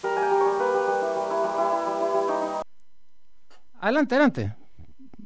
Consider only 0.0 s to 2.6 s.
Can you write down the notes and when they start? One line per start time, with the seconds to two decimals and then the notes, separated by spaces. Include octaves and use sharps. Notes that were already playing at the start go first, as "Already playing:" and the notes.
0.03 G3 A#4
0.16 A#3 G#5
0.22 G5
0.31 G3
0.40 C#5
0.46 G3
0.59 A#3 B4
0.74 G3
0.87 G3
1.02 E4
1.16 G3
1.30 E4
1.44 G3
1.58 E4
1.72 E4
1.87 G3
2.01 E4
2.14 G3
2.28 D#4 C#5
2.42 D#4